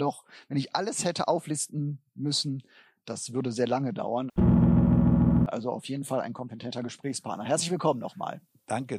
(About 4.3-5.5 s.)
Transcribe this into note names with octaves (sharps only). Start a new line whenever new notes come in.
B1 E2 A#2